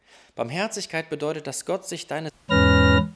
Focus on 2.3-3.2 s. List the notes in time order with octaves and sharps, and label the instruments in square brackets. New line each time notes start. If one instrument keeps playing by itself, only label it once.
[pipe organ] E2 G#2 C#4 B4 F6 A#6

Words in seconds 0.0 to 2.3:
Barmherzigkeit bedeutet, dass Gott sich deine